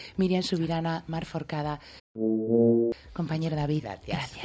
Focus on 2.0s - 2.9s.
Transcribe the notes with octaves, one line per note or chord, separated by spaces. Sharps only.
A2
A#2